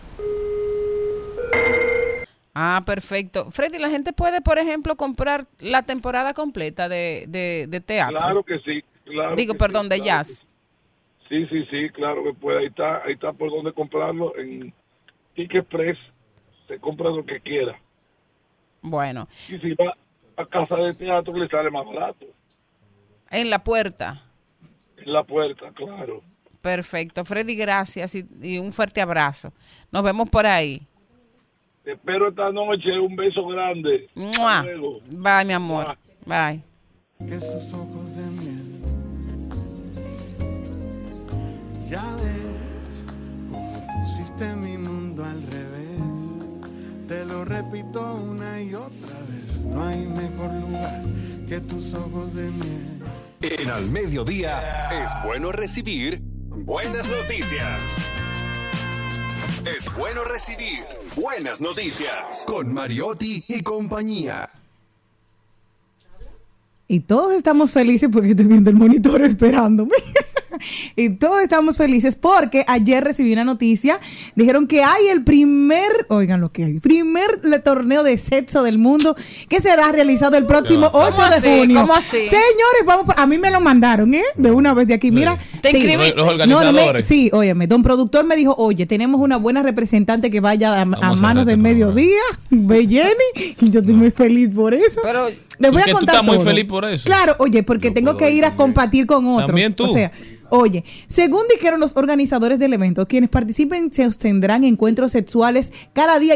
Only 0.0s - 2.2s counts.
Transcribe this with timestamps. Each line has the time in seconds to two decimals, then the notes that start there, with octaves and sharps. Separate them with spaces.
0.19 G#4
1.38 A#4 B4
1.53 C7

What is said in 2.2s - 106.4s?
Ah, perfecto. Freddy, la gente puede, por ejemplo, comprar la temporada completa de, de, de teatro. Claro que sí. Claro Digo, que perdón, sí, de claro jazz. Sí, sí, sí, claro que puede. Ahí está, ahí está por donde comprarlo. En Ticket Express se compra lo que quiera. Bueno, Y si va a casa de teatro le sale más barato. en la puerta. En la puerta, claro. Perfecto. Freddy, gracias y, y un fuerte abrazo. Nos vemos por ahí. Te espero esta noche. Un beso grande. ¡Mua! Luego. Bye, mi amor. Bye. que sus ojos de miel. Ya ves cómo pusiste mi. Te lo repito una y otra vez. No hay mejor lugar que tus ojos de miel. En al mediodía es bueno recibir buenas noticias. Es bueno recibir buenas noticias. Con Mariotti y compañía. Y todos estamos felices porque estoy viendo el monitor esperándome. y todos estamos felices porque ayer recibí una noticia. Dijeron que hay el primer, oigan lo que hay, primer torneo de sexo del mundo que será realizado el próximo ¿Cómo 8 de así? junio. ¿Cómo así? Señores, vamos, a mí me lo mandaron, ¿eh? De una vez de aquí. Mira, ¿Te sí. inscribiste? Los No, no me- organizadores. sí, óyeme, don productor me dijo, oye, tenemos una buena representante que vaya a, manos cerrar de este mediodía, ve Jenny, y yo estoy muy feliz por eso. Pero Les voy a que tú contar estás muy todo. feliz por eso. Claro, oye, porque tengo que ir a compartir con otros. También tú. O sea, oye, según dijeron los organizadores del evento, quienes participen se tendrán encuentros sexuales cada día